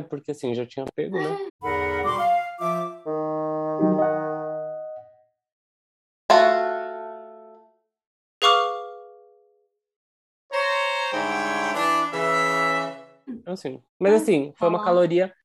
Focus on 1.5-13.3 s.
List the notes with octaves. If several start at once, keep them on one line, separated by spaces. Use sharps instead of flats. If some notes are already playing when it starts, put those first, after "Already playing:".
E2 G#2 D3 A#4 F#5 B5
B2 G3 F#4 C6 D6
F5
F3 F4 E5 D6
D#3
F#3 D#4 G4
D#5 F#5
A3 F4 F#4
G#4 B4 F5 C#6 D6 F6
C5 C#5 A#5
G#2 D3 G3 E4 C#5 G5
E3 D4
C#3 E3 E5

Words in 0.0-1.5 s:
Porque assim, já tinha pego, né?